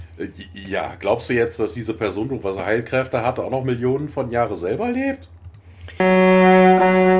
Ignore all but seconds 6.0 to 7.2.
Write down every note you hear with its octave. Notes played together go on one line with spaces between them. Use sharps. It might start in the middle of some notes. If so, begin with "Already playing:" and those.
Already playing: F#3
F#3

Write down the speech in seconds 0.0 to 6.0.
äh, ja, glaubst du jetzt, dass diese Person, durch was er Heilkräfte hat, auch noch Millionen von Jahren selber lebt?